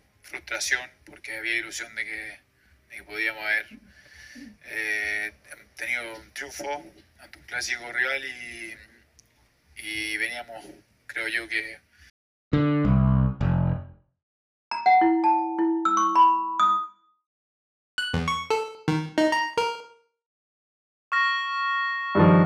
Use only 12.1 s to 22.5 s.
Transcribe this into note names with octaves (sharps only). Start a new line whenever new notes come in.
D3
C2
F1
A#5
F#5
E4
A5
E4
E6
C#6
B5
D#6
F#6
E2
C#6
A4
D#3
D#4
A#5
A#4
C#6 F6 A#6
G2 D#3 F3